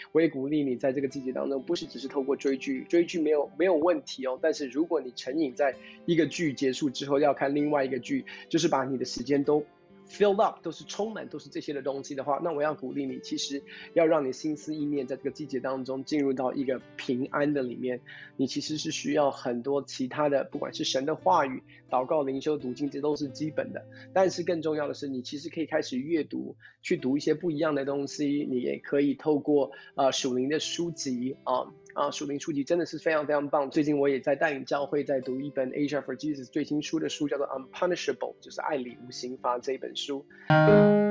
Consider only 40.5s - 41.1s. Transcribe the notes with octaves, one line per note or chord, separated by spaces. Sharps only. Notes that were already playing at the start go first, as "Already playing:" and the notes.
Already playing: D#3
G#3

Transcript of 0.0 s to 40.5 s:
我也鼓励你在这个季节当中，不是只是透过追剧，追剧没有没有问题哦。但是如果你成瘾在一个剧结束之后要看另外一个剧，就是把你的时间都。Fill up 都是充满都是这些的东西的话，那我要鼓励你，其实 要让你心思意念在这个季节当中进入到一个平安的里面，你其实是需要很多其他的，不管是神的话语、祷告、灵修、读经，这都是基本的。但是更重要的是，你其实可以开始阅读，去读一些不一样的东西。你也可以透过呃属灵的书籍啊。啊，署名书籍真的是非常非常棒。最近我也在带领教会，在读一本 Asia for Jesus 最新出的书，叫做 Unpunishable，就是爱里无刑罚这一本书。